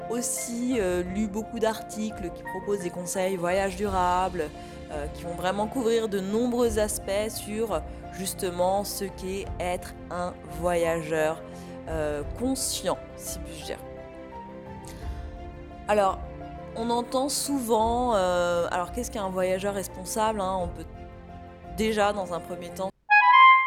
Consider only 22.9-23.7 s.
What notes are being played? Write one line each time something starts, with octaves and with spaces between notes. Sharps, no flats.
G#5
B5
C6